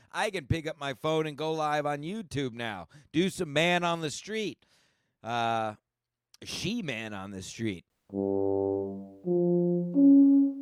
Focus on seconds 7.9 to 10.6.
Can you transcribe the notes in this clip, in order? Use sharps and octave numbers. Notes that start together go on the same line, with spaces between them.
G2
F3
C#4